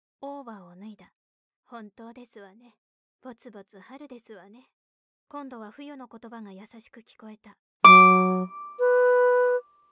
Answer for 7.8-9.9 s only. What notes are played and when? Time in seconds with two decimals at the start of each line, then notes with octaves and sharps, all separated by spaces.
7.84 F#3 D6
8.79 B4